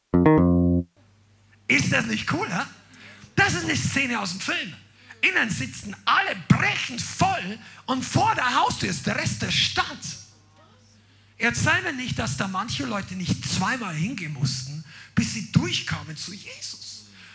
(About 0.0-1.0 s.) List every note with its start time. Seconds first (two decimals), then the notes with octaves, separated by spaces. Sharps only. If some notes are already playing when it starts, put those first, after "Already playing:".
0.14 F2
0.26 D#3
0.38 F2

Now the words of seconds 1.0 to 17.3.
Ist das nicht cool, ja? Das ist eine Szene aus dem Film. Innen sitzen alle brechend voll und vor der Haustür ist der Rest der Stadt. Erzähl mir nicht, dass da manche Leute nicht zweimal hingehen mussten, bis sie durchkamen zu Jesus.